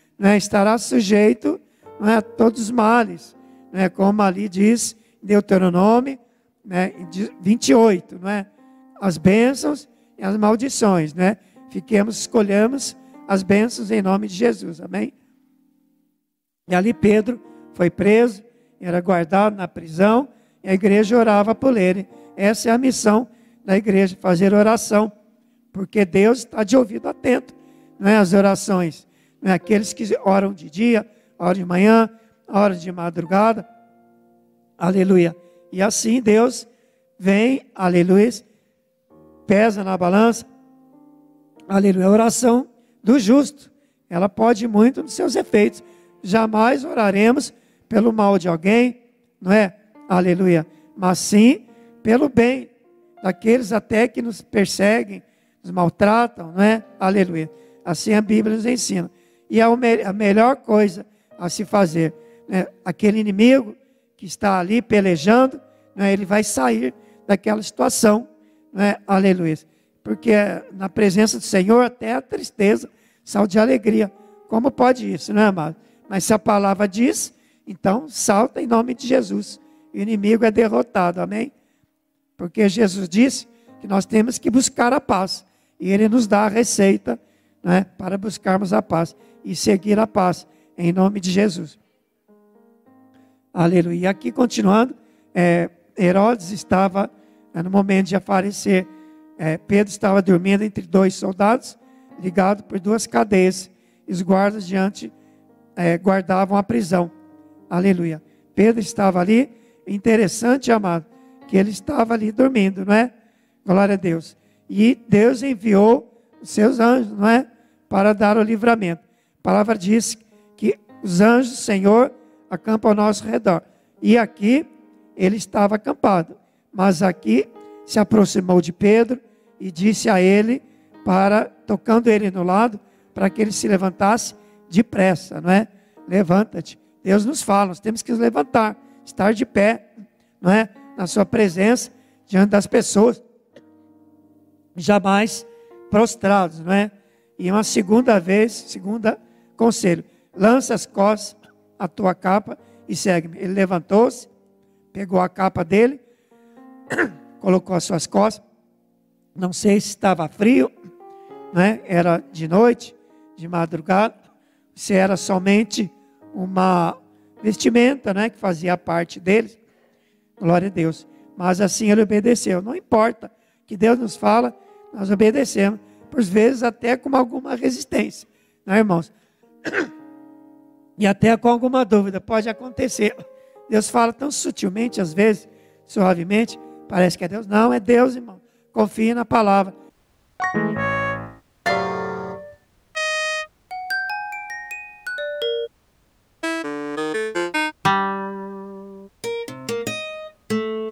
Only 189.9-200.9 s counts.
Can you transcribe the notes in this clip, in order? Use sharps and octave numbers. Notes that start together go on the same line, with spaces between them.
F#5 C#6 A#6
E3 G#3 A3
A1 C#5
F#2 A2 C3 A3 D5 F5 A6
D#5
F#5
G6
G#5
D7
A#6
D#7
F#6
D5
A#4
E4
D3
D#3
A3
F3
D#4
G3
A#4
C3
A#3
D#5
A3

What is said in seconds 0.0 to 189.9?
é? estará sujeito é? a todos os males, é? como ali diz Deuteronômio né? 28, não é? as bênçãos e as maldições, né? Fiquemos, escolhemos as bênçãos em nome de Jesus. Amém? E ali Pedro foi preso, era guardado na prisão, e a igreja orava por ele. Essa é a missão da igreja, fazer oração, porque Deus está de ouvido atento, não é? As orações, não é? Aqueles que oram de dia, oram de manhã, oram de madrugada, aleluia. E assim Deus vem, aleluia, pesa na balança, aleluia. A oração do justo, ela pode muito nos seus efeitos. Jamais oraremos pelo mal de alguém, não é? Aleluia. Mas sim pelo bem daqueles até que nos perseguem, nos maltratam, não é? Aleluia. Assim a Bíblia nos ensina. E é a melhor coisa a se fazer. Né? Aquele inimigo que está ali pelejando, né? ele vai sair daquela situação, né? aleluia. Porque na presença do Senhor até a tristeza salta de alegria. Como pode isso, não é, amado? Mas se a palavra diz, então salta em nome de Jesus. O inimigo é derrotado, amém? Porque Jesus disse que nós temos que buscar a paz. E Ele nos dá a receita né, para buscarmos a paz e seguir a paz, em nome de Jesus. Aleluia. Aqui continuando, é, Herodes estava é, no momento de aparecer. É, Pedro estava dormindo entre dois soldados, ligado por duas cadeias. E os guardas diante é, guardavam a prisão. Aleluia. Pedro estava ali Interessante, amado, que ele estava ali dormindo, não é? Glória a Deus. E Deus enviou os seus anjos, não é? Para dar o livramento. A palavra diz que os anjos do Senhor acampam ao nosso redor. E aqui ele estava acampado. Mas aqui se aproximou de Pedro e disse a ele para tocando ele no lado para que ele se levantasse depressa, não é? Levanta-te. Deus nos fala, nós temos que nos levantar, estar de pé, não é? Na sua presença diante das pessoas. Jamais prostrados, não é? E uma segunda vez, segunda conselho, lança as costas a tua capa e segue-me. Ele levantou-se, pegou a capa dele, colocou as suas costas. Não sei se estava frio, né? era de noite, de madrugada, se era somente uma vestimenta né? que fazia parte deles. Glória a Deus. Mas assim ele obedeceu. Não importa que Deus nos fala, nós obedecemos. Por vezes até com alguma resistência, né, irmãos? E até com alguma dúvida, pode acontecer. Deus fala tão sutilmente, às vezes, suavemente, parece que é Deus. Não, é Deus, irmão. Confie na palavra.